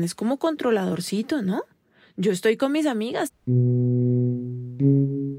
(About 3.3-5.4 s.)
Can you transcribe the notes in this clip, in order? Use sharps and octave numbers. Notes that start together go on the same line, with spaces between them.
B2
C#3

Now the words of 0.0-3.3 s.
es como controladorcito, ¿no? Yo estoy con mis amigas,